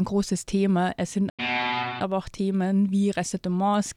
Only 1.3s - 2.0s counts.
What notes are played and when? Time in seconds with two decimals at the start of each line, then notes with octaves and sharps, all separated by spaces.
1.39 B2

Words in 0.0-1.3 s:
großes Thema. Es sind